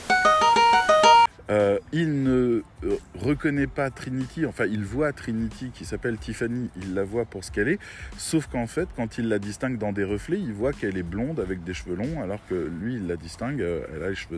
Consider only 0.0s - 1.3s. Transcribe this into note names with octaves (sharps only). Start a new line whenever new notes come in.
F#5
D#5
A#4
A#4
F#5
D#5
A#4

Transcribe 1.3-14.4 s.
euh, il ne euh, reconnaît pas Trinity, enfin il voit Trinity qui s'appelle Tiffany, il la voit pour ce qu'elle est, sauf qu'en fait quand il la distingue dans des reflets, il voit qu'elle est blonde avec des cheveux longs, alors que lui il la distingue, euh, elle a les cheveux